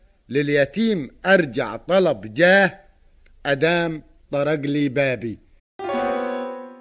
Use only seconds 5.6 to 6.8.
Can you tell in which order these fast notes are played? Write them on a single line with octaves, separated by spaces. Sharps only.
G4 F4 C#5 B3 C4